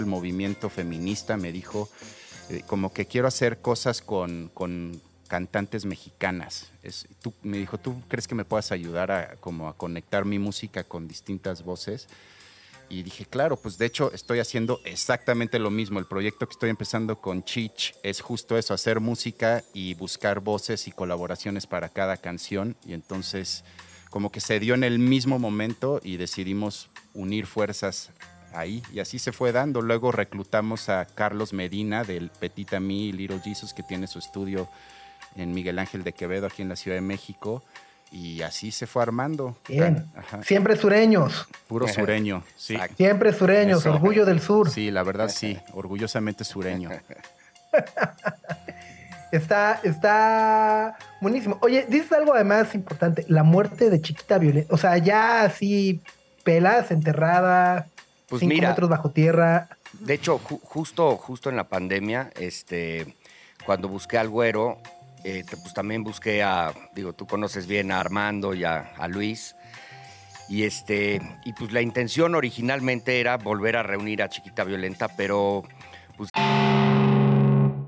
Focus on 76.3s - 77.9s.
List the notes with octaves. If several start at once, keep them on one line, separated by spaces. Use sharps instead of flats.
C#3 G#3 G4 F5 A5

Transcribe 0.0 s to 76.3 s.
el movimiento feminista, me dijo, eh, como que quiero hacer cosas con, con cantantes mexicanas. Es, tú, me dijo, ¿tú crees que me puedas ayudar a, como a conectar mi música con distintas voces? Y dije, claro, pues de hecho estoy haciendo exactamente lo mismo. El proyecto que estoy empezando con Chich es justo eso, hacer música y buscar voces y colaboraciones para cada canción. Y entonces como que se dio en el mismo momento y decidimos unir fuerzas ahí. Y así se fue dando. Luego reclutamos a Carlos Medina del Petit Ami y Little Jesus, que tiene su estudio en Miguel Ángel de Quevedo, aquí en la Ciudad de México. Y así se fue armando. Bien. Ajá. Siempre sureños. Puro sureño, sí. Exacto. Siempre sureños. Eso. Orgullo del sur. Sí, la verdad sí, orgullosamente sureño. Está, está buenísimo. Oye, dices algo además importante, la muerte de Chiquita Violeta. O sea, ya así, pelas, enterrada, Pues cinco mira. metros bajo tierra. De hecho, ju- justo, justo en la pandemia, este, cuando busqué al güero, eh, pues también busqué a, digo, tú conoces bien a Armando y a, a Luis. Y este, y pues la intención originalmente era volver a reunir a Chiquita Violenta, pero pues